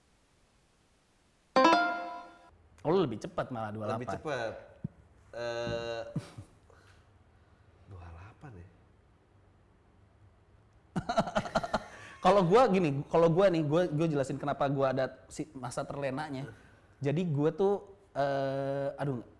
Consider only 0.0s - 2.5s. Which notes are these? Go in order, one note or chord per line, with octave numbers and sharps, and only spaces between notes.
C4
E4
F5